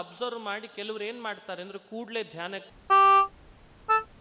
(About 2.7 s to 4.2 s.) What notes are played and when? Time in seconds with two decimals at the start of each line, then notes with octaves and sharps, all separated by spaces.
2.90 G4
3.89 A4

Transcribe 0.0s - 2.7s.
ಅಬ್ಸರ್ವ್ ಮಾಡಿ ಕೆಲವರು ಏನು ಮಾಡ್ತಾರೆ ಅಂದರೆ ಕೂಡಲೇ ಧ್ಯಾನಕ್ಕೆ